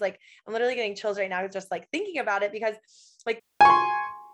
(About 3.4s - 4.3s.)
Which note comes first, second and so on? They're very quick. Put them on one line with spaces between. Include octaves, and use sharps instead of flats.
G#5 C#6 C6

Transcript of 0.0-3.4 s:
Like I'm literally getting chills right now, just like thinking about it because like